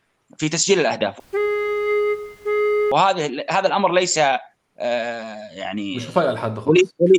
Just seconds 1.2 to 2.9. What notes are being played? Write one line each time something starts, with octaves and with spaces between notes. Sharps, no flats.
G4
G#4
G#4